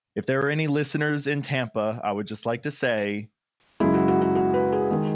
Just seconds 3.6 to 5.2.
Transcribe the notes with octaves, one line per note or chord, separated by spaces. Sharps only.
F#2 C#3 G#3 E4
F#4
F#4
F#4
F#4
B4
G#4
D#3 G#3